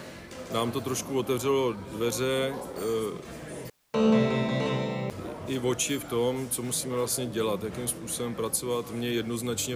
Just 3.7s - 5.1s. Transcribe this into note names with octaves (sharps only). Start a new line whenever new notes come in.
A1 D2 A2 D3 E3 G3
C3
C3
C3
D3
C3